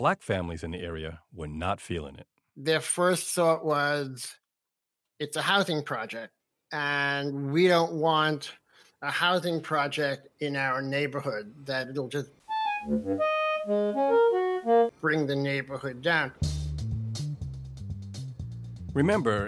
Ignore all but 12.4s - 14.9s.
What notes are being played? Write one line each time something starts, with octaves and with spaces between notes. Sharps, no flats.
A5
G#5
D2
G2
D#5
G#3
C#4
A#4
F#4
A#3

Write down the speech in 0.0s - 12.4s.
black families in the area were not feeling it. Their first thought was it's a housing project, and we don't want a housing project in our neighborhood that it'll just